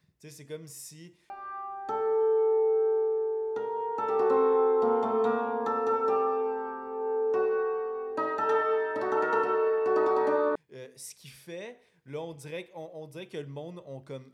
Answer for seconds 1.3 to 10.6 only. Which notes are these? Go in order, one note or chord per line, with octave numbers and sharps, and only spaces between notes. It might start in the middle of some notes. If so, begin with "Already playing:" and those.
Already playing: G4
A4
A#4
A4
G4
F#4
C4
A#3
A3
A#3
A4
A4
G4
F#4
D#4
A4
A4
D#4
F#4
A4
A#4
A4
F#4
F#4
D#4
F#4
D#4
D4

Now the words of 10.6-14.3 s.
euh, ce qu'il fait, là, on dirait, qu'on- on, dirait que le monde ont comme